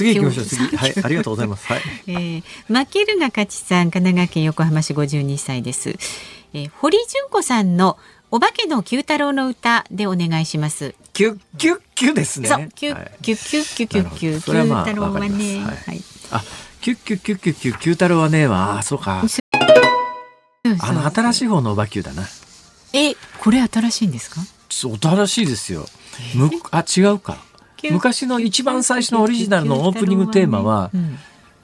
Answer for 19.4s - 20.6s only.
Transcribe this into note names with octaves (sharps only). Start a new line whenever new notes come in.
G#5
F5
D#5
B4
B5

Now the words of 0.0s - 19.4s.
次行きましょう次はいありがとうございます。はい。えー、マキルガカチさん神奈川県横浜市52歳です。えー、堀純子さんのお化けの九太郎の歌でお願いします。キュッキュッキュですね。そう、キュッキュッキュッキュッキュッキュッ九太郎はね、はい。あ、キュッキュッキュッキュッキュッ九太郎はねはあそうか。